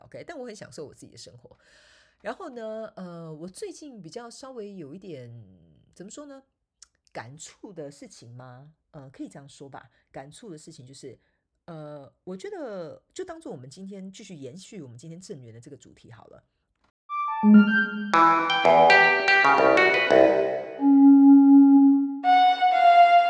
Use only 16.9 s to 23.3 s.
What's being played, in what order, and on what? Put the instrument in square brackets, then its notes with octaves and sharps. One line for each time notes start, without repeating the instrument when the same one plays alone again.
[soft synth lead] D6
A5
G#3
F6
G6
[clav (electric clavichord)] E3
G5
E2
G4
G4
C#3
C2
F#4
B4
C2
[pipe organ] C#4
[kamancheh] F#5
F5